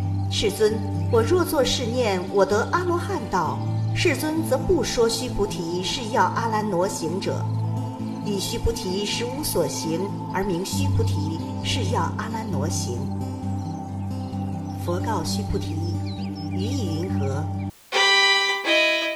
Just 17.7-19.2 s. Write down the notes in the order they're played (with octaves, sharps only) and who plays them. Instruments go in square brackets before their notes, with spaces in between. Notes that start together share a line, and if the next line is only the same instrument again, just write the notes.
[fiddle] G4 B5
E4 D#5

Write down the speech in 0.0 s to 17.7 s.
世尊，我若作是念，我得阿罗汉道，世尊则不说须菩提是要阿兰挪行者。以须菩提实无所行，而名须菩提，是要阿兰挪行。佛告须菩提：于意云何？